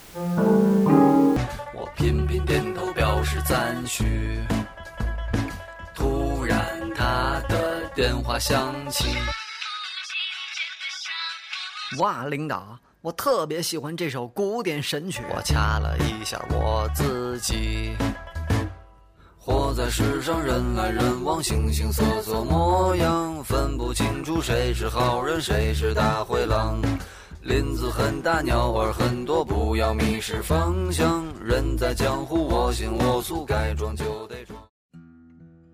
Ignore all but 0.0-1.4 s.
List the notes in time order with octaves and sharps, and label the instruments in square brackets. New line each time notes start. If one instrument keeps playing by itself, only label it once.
[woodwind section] F3
[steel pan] E3 A3 [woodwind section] G3
[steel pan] D#3 G4 G#4 [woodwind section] C#4